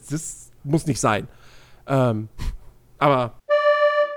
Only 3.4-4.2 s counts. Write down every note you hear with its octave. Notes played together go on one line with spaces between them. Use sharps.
D5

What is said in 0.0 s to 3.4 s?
das muss nicht sein. Ähm, aber,